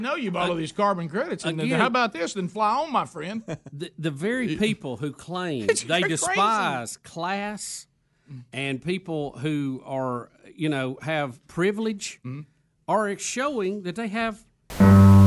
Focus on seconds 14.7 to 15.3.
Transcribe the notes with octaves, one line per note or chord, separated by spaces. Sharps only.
G2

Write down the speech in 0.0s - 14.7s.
know you bought all these carbon credits and then Again- how about this then fly on my friend The, the very people who claim It's they crazy. despise class and people who are, you know, have privilege Mm-hmm. are showing that they have